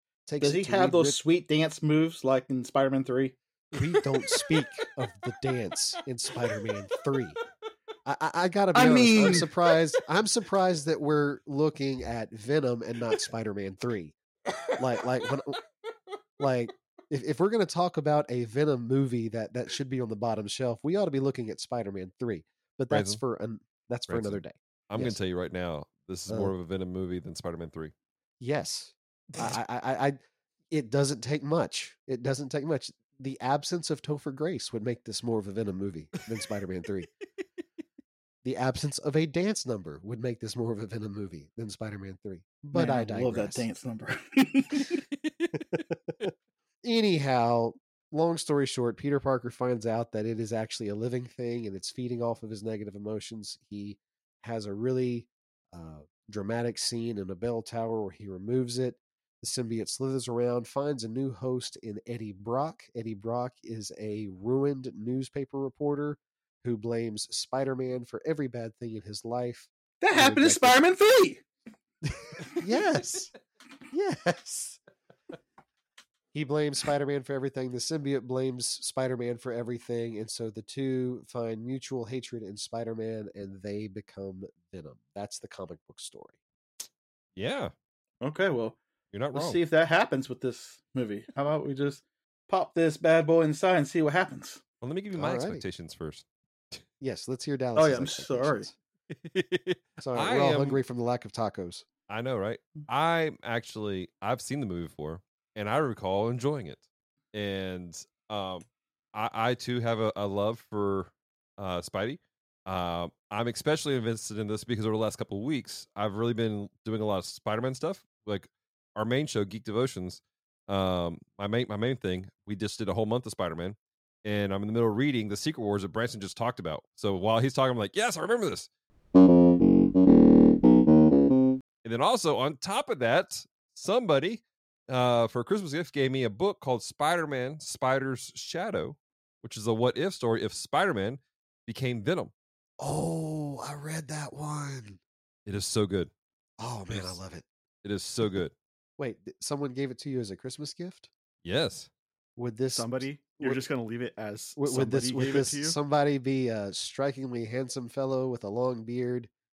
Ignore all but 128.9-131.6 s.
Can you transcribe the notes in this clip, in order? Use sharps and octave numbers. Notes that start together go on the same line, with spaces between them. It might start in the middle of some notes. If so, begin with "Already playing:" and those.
F#2
F2
F#1
F#2
D#1
B1
D#2
C#2
C3